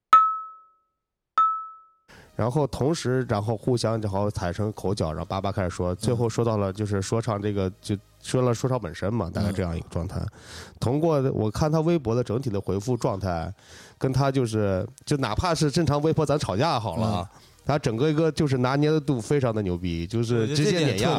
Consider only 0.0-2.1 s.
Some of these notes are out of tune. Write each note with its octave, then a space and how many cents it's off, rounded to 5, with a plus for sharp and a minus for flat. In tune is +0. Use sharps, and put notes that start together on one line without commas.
E6 -30
E6 -20